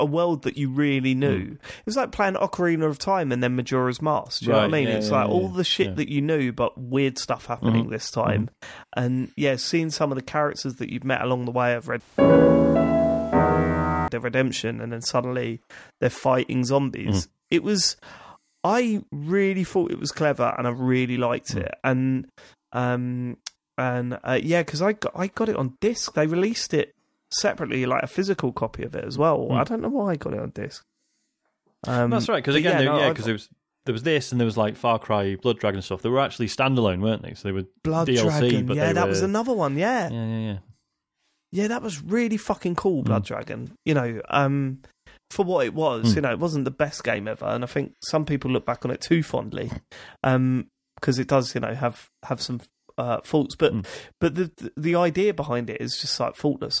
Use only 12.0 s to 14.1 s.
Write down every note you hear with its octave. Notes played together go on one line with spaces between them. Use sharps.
D#2 C#3 E3 C#5
B4
C#5
E5
E2 D#3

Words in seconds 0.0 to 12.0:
world that you really knew. It was like playing Ocarina of Time and then Majora's Mask. Do you know what I mean? yeah, it's yeah, like yeah, all the shit that you knew, but weird stuff happening Mhm, this time. And yeah, seeing some of the characters that you've met along the way of Red